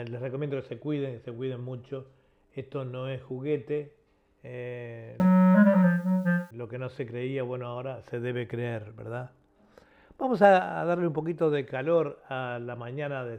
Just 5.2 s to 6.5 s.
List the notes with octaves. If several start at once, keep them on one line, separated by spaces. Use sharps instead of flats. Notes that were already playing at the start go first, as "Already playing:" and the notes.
Already playing: F#3
G#3
G3
F#3
F3
F#3
F3